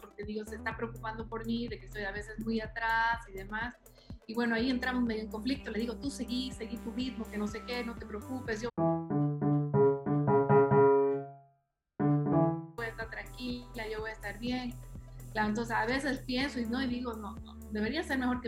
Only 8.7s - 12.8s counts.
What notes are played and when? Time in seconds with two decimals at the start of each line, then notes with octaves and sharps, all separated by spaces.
8.78 E3
9.10 D3
9.42 D3
9.74 C#3
10.06 D3
10.27 C#3
10.49 C#3
10.71 C#3
12.00 D3
12.26 D3
12.32 E3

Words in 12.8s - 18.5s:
voy a estar tranquila, yo voy a estar bien. Claro, entonces a veces pienso y no, y digo, no, no, debería ser mejor que